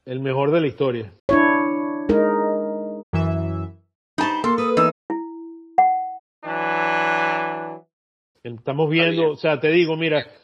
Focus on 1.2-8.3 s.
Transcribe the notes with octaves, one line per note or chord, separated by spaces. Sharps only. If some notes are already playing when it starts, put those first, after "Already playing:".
D4 E4 C#5
G#3 D#4 A#4
F#2 E3 E5
D#4 G4 C5 A5 B5
A#3 A4 C6
B4 D#6
E2 D#4 E6
E4
F#5
E3 F#3 D4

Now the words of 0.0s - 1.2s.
El mejor de la historia.